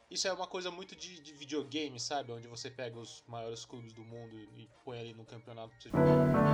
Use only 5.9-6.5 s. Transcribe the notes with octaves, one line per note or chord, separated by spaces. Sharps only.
F#2 D3 B3 E4 B4
D3 A3 D4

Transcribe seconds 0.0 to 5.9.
isso é uma coisa muito de, de, videogame, sabe? Onde você pega os maiores clubes do mundo e põe ali no campeonato pra você